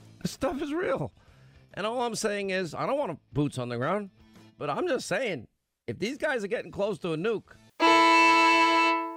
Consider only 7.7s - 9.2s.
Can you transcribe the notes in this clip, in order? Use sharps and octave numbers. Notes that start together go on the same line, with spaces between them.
E4 A4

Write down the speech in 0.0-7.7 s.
This stuff is real. And all I'm saying is, I don't want boots on the ground, but I'm just saying, if these guys are getting close to a nuke,